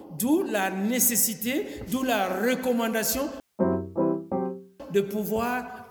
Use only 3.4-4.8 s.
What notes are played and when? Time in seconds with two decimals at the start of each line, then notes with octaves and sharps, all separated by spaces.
3.59 F#2 F#3 C4 E4 G4
3.96 E3 G3 C4 E4 B4
4.31 F#3 C4 G4 C5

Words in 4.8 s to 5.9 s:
de pouvoir